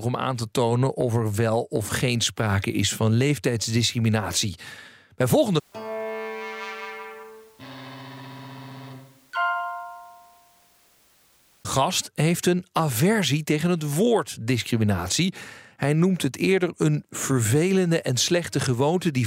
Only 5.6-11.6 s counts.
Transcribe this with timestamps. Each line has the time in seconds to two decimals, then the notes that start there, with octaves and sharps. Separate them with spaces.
5.75 G3 A3
7.60 C3 C#4
9.33 F5 A#5 C6 F6 F#6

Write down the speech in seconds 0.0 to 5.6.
om aan te tonen of er wel of geen sprake is van leeftijdsdiscriminatie. Mijn volgende